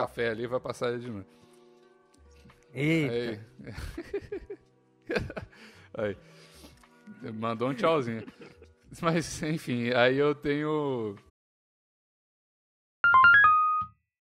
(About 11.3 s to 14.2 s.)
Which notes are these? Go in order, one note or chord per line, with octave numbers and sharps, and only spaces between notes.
F6
C6
F6
G#6
D#6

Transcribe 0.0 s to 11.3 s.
café ali e vai passar ele de novo. Eita. Aí. aí. Mandou um tchauzinho. Mas, enfim, aí eu tenho.